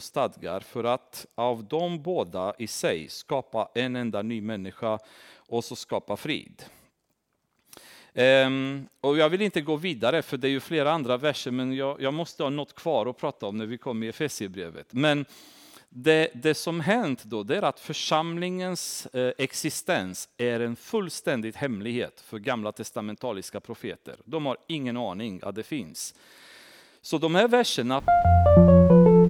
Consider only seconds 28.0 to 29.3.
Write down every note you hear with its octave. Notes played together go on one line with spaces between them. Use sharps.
F5
F2 F5
D5
F3
C#5
F3 B4
A4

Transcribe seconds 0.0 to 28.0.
stadgar för att av de båda i sig skapa en enda ny människa och så skapa frid. Um, och jag vill inte gå vidare för det är ju flera andra verser men jag, jag måste ha något kvar att prata om när vi kommer i Efesierbrevet. Men det, det, som hänt då det är att församlingens eh, existens är en fullständig hemlighet för gamla testamentaliska profeter. De har ingen aning att det finns. Så de här verserna